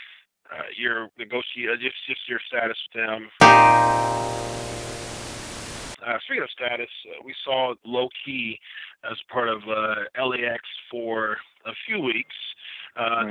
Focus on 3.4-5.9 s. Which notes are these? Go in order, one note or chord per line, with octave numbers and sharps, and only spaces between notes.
A#2 C4 D#4 G4 G#5